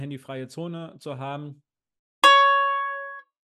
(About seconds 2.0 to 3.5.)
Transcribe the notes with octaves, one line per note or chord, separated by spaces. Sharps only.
C#5